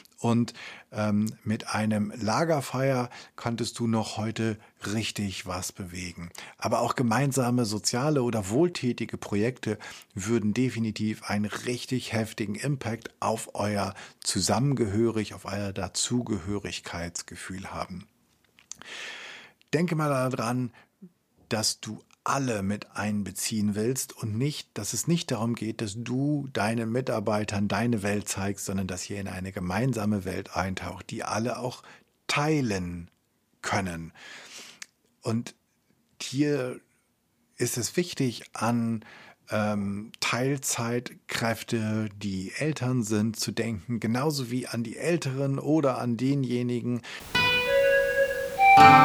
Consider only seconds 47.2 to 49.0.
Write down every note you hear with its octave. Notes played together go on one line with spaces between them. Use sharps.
B4
C#5
G5
D3 C4